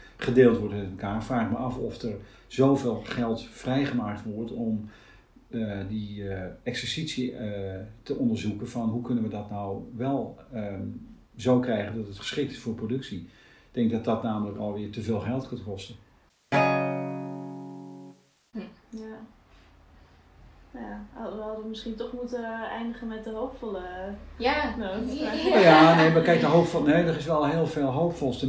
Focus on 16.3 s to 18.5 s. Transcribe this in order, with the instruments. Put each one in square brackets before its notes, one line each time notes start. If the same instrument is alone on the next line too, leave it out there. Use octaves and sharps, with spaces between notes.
[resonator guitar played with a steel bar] C#3 F#3 B3 C#5 D#5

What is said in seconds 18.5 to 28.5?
ja. Ja, we hadden misschien toch moeten eindigen met de hoopvolle Ja. noot. Ja. Nou ja, nee, maar kijk, de hoopvol, nee, er is wel heel veel hoopvols te